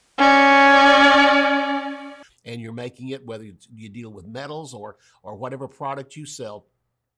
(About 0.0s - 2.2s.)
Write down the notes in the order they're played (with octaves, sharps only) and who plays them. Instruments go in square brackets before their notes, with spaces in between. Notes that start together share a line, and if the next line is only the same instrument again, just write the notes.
[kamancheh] C#4 D5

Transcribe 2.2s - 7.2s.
and you're making it, whether you deal with metals or, or whatever product you sell,